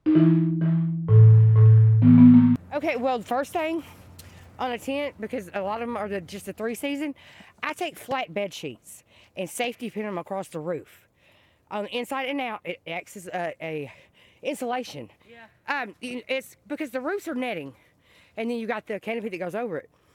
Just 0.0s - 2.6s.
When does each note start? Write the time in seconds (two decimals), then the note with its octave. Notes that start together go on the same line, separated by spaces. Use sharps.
0.06 D#4
0.15 E3 E4
0.62 E3
1.09 A2
1.55 A2
2.02 E3 B3
2.11 A#3
2.18 B3
2.34 A#3